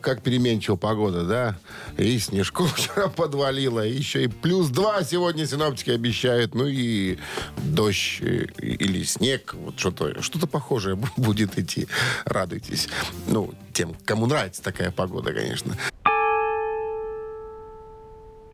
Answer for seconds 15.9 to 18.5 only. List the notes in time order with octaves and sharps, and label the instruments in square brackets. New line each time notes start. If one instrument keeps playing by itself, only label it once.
[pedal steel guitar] A4 G#5 D6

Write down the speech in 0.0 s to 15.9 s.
как переменчива погода, да? И снежку вчера подвалило. и Еще и плюс 2 сегодня синоптики обещают. Ну и дождь э, или снег. Вот что-то что похожее бу- будет идти. Радуйтесь. Ну, тем, кому нравится такая погода, конечно.